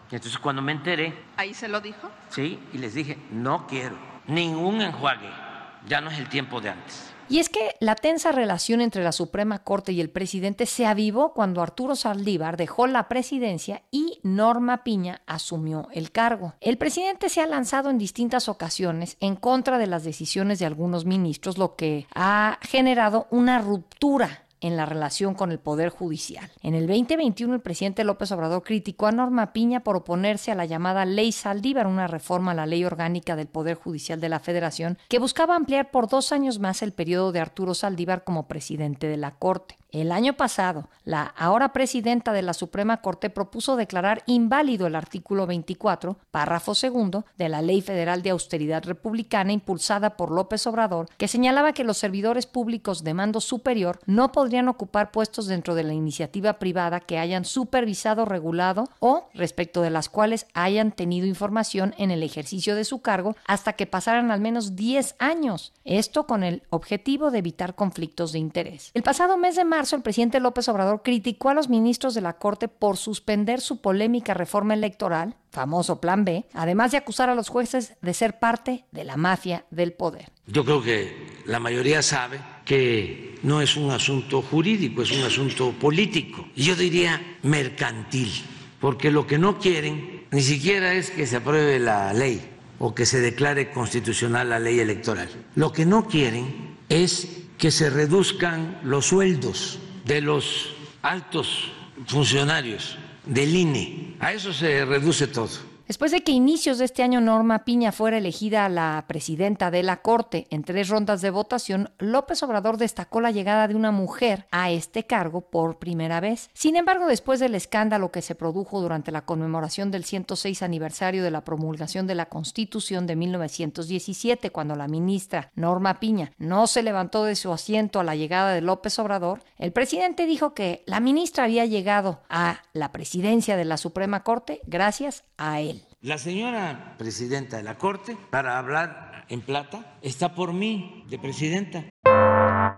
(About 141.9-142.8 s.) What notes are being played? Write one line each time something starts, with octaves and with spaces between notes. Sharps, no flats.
G2 A3 C5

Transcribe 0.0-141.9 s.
Entonces cuando me enteré... ¿Ahí se lo dijo? Sí, y les dije, no quiero ningún enjuague, ya no es el tiempo de antes. Y es que la tensa relación entre la Suprema Corte y el presidente se avivó cuando Arturo Saldívar dejó la presidencia y Norma Piña asumió el cargo. El presidente se ha lanzado en distintas ocasiones en contra de las decisiones de algunos ministros, lo que ha generado una ruptura en la relación con el Poder Judicial. En el 2021, el presidente López Obrador criticó a Norma Piña por oponerse a la llamada Ley Saldívar, una reforma a la ley orgánica del Poder Judicial de la Federación, que buscaba ampliar por dos años más el periodo de Arturo Saldívar como presidente de la Corte. El año pasado, la ahora presidenta de la Suprema Corte propuso declarar inválido el artículo 24, párrafo segundo, de la Ley Federal de Austeridad Republicana impulsada por López Obrador, que señalaba que los servidores públicos de mando superior no podrían ocupar puestos dentro de la iniciativa privada que hayan supervisado, regulado o respecto de las cuales hayan tenido información en el ejercicio de su cargo hasta que pasaran al menos 10 años. Esto con el objetivo de evitar conflictos de interés. El pasado mes de marzo, el presidente López Obrador criticó a los ministros de la Corte por suspender su polémica reforma electoral, famoso Plan B, además de acusar a los jueces de ser parte de la mafia del poder. Yo creo que la mayoría sabe que no es un asunto jurídico, es un asunto político, y yo diría mercantil, porque lo que no quieren ni siquiera es que se apruebe la ley o que se declare constitucional la ley electoral. Lo que no quieren es que se reduzcan los sueldos de los altos funcionarios del INE. A eso se reduce todo. Después de que inicios de este año Norma Piña fuera elegida la presidenta de la Corte en tres rondas de votación, López Obrador destacó la llegada de una mujer a este cargo por primera vez. Sin embargo, después del escándalo que se produjo durante la conmemoración del 106 aniversario de la promulgación de la Constitución de 1917, cuando la ministra Norma Piña no se levantó de su asiento a la llegada de López Obrador, el presidente dijo que la ministra había llegado a la presidencia de la Suprema Corte gracias a él. La señora presidenta de la Corte, para hablar en plata, está por mí de presidenta.